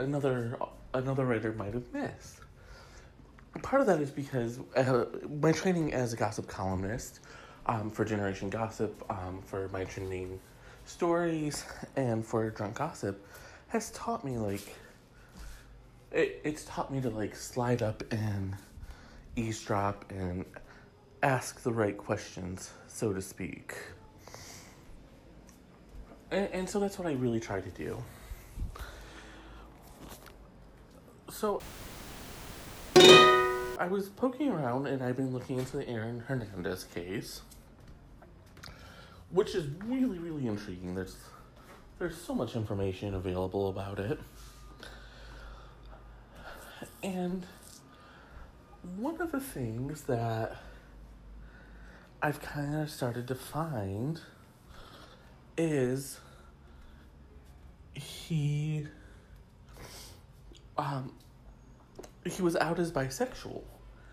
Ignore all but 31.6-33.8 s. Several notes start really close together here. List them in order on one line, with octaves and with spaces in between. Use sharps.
F#4 F#5 B4 D#5